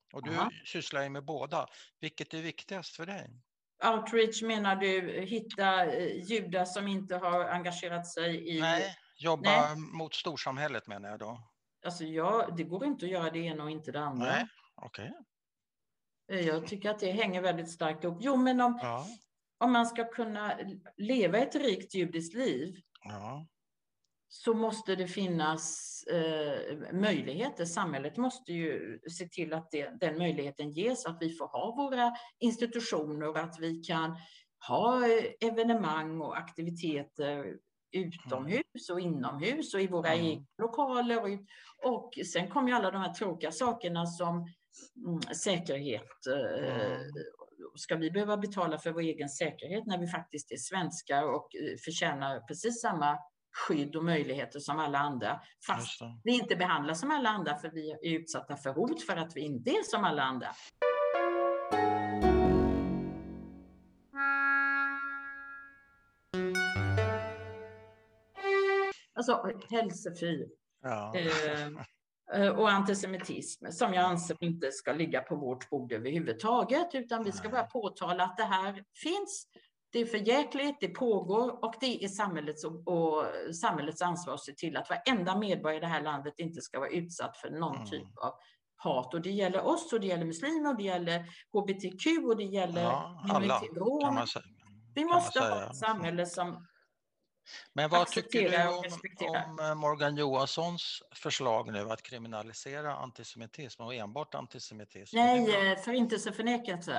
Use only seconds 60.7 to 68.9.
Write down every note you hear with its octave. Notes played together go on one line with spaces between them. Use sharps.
B4 D5
F4 C#5
G#2 G#3 G#4 A4 F#5 A#6
C#2 F#3 A#3 E4 F#4
F#1
C#4
F#3
F#5
G2
A3
G4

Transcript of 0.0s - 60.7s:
Och du Aha. sysslar ju med båda. Vilket är viktigast för dig? Outreach menar du hitta eh, judar som inte har engagerat sig i... Nej, jobba Nej. mot storsamhället menar jag då. Alltså ja, det går inte att göra det ena och inte det andra. Nej, okej. Eh, Jag tycker att det hänger väldigt starkt ihop. Jo, men om, Ja, om man ska kunna leva ett rikt judiskt liv ja, så måste det finnas eh, möjligheter. Samhället måste ju se till att det, den möjligheten ges, att vi får ha våra institutioner och att vi kan ha eh, evenemang och aktiviteter utomhus och inomhus och i våra Mm. egna lokaler. Och, och sen kommer ju alla de här tråkiga sakerna som mm, säkerhet. Mm. Ska vi behöva betala för vår egen säkerhet när vi faktiskt är svenskar och eh, förtjänar precis samma skydd och möjligheter som alla andra, fast vi inte behandlas som alla andra för vi är utsatta för hot för att vi inte är som alla andra.